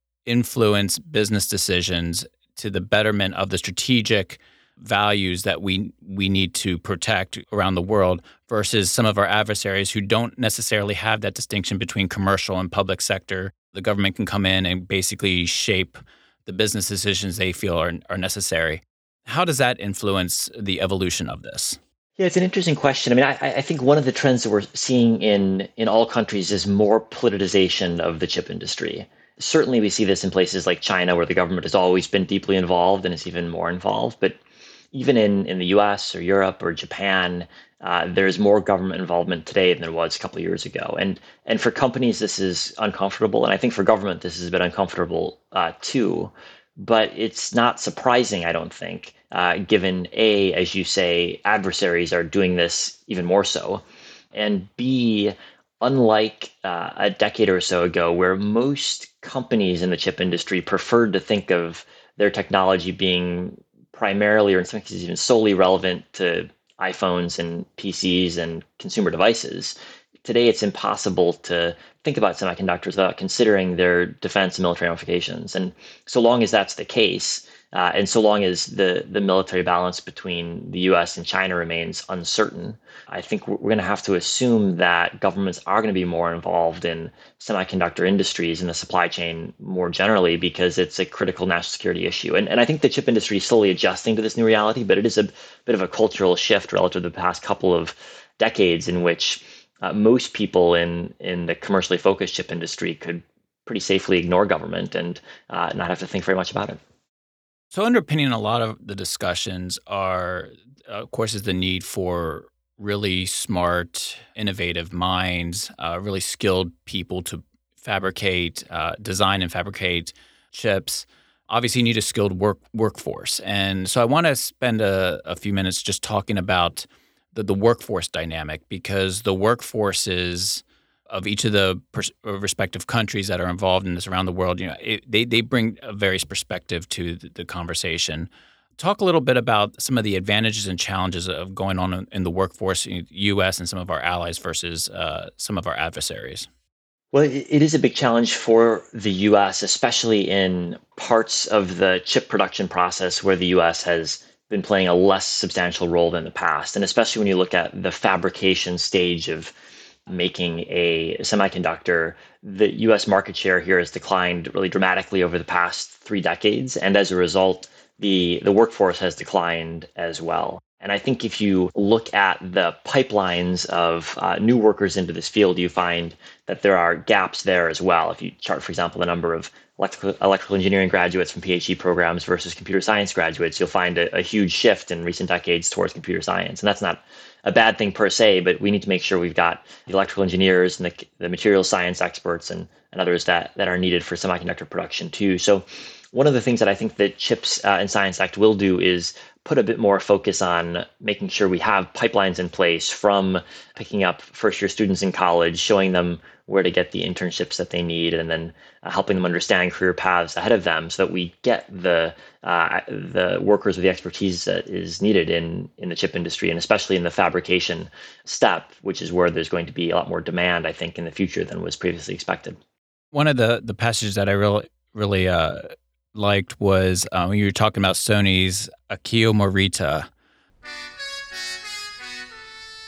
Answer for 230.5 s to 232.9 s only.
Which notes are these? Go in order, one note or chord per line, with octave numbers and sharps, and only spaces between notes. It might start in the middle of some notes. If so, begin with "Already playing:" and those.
B3 D4 F#4 D5
C#5
A3 C#4 F#4
G#4
B3 F#4
A4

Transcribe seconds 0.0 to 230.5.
influence business decisions to the betterment of the strategic values that we we need to protect around the world versus some of our adversaries who don't necessarily have that distinction between commercial and public sector. The government can come in and basically shape the business decisions they feel are, are necessary. How does that influence the evolution of this? Yeah, it's an interesting question. I mean, I, I think one of the trends that we're seeing in in all countries is more politicization of the chip industry certainly we see this in places like China where the government has always been deeply involved and is even more involved. But even in, in the US or Europe or Japan, uh, there's more government involvement today than there was a couple of years ago. And and for companies, this is uncomfortable. And I think for government, this has been uncomfortable uh, too. But it's not surprising, I don't think, uh, given A, as you say, adversaries are doing this even more so. And B, unlike uh, a decade or so ago, where most companies in the chip industry preferred to think of their technology being primarily, or in some cases even solely relevant to iPhones and PCs and consumer devices. Today, it's impossible to think about semiconductors without considering their defense and military ramifications. And so long as that's the case, uh, and so long as the, the military balance between the US and China remains uncertain, I think we're going to have to assume that governments are going to be more involved in semiconductor industries and the supply chain more generally because it's a critical national security issue. And, and I think the chip industry is slowly adjusting to this new reality, but it is a bit of a cultural shift relative to the past couple of decades in which uh, most people in, in the commercially focused chip industry could pretty safely ignore government and uh, not have to think very much about it. So, underpinning a lot of the discussions are, of course, is the need for really smart, innovative minds, uh, really skilled people to fabricate, uh, design, and fabricate chips. Obviously, you need a skilled work workforce, and so I want to spend a, a few minutes just talking about the, the workforce dynamic because the workforces of each of the pers- respective countries that are involved in this around the world, you know, it, they they bring a various perspective to the, the, conversation. Talk a little bit about some of the advantages and challenges of going on in the workforce, in the U.S. and some of our allies versus uh, some of our adversaries. Well, it is a big challenge for the U.S., especially in parts of the chip production process where the U.S. has been playing a less substantial role than the past, and especially when you look at the fabrication stage of making a semiconductor, the US market share here has declined really dramatically over the past three decades. And as a result, the, the workforce has declined as well. And I think if you look at the pipelines of uh, new workers into this field, you find that there are gaps there as well. If you chart, for example, the number of electrical, electrical engineering graduates from PhD programs versus computer science graduates, you'll find a, a huge shift in recent decades towards computer science. And that's not a bad thing per se, but we need to make sure we've got the electrical engineers and the, the material science experts and, and others that, that are needed for semiconductor production too. So one of the things that I think that CHIPS uh, and Science Act will do is put a bit more focus on making sure we have pipelines in place from picking up first year students in college, showing them where to get the internships that they need, and then uh, helping them understand career paths ahead of them, so that we get the uh, the workers with the expertise that is needed in in the chip industry, and especially in the fabrication step, which is where there's going to be a lot more demand, I think, in the future than was previously expected. One of the the passages that I really really uh, liked was when you were talking about Sony's Akio Morita